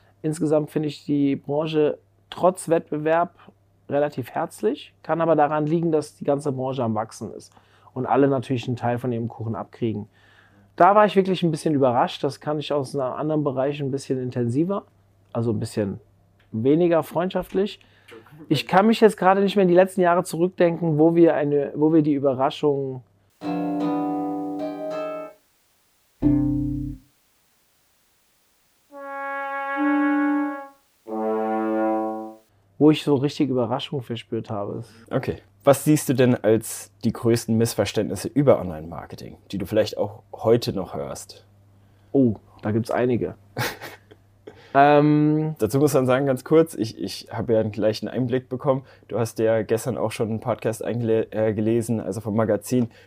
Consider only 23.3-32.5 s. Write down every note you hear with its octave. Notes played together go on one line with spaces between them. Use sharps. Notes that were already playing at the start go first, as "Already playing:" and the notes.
G2 D3 F3
E3 B3 D4 F4
G#3 G4
G#4 A4 C5 D5
G1 C3 D4
C#4
D4
A2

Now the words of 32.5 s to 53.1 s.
wo ich so richtig Überraschung verspürt habe. Okay. Was siehst du denn als die größten Missverständnisse über Online-Marketing, die du vielleicht auch heute noch hörst? Oh, da gibt es einige. ähm, Dazu muss man sagen, ganz kurz, ich, ich habe ja einen gleichen Einblick bekommen. Du hast ja gestern auch schon einen Podcast äh, gelesen, also vom Magazin,